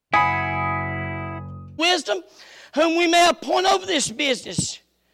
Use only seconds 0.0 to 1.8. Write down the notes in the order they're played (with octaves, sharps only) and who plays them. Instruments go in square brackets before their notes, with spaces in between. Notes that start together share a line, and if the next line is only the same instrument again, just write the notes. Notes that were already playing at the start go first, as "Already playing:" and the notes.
[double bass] F#1 [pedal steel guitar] E4 F#5 [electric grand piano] G#5 B5 [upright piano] D#6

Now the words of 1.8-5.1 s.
wisdom, whom we may appoint over this business,